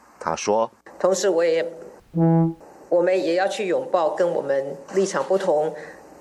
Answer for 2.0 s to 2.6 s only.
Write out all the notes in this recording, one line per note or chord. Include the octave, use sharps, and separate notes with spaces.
E3